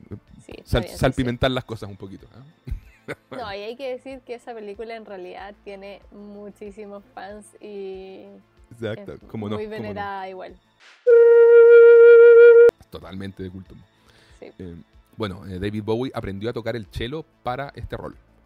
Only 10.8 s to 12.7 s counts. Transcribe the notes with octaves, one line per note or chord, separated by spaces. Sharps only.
B4
A#4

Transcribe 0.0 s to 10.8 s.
eh, salpimentar las cosas un poquito. ¿eh? No, y hay que decir que esa película en realidad tiene muchísimos fans y Exacto, es muy venerada igual.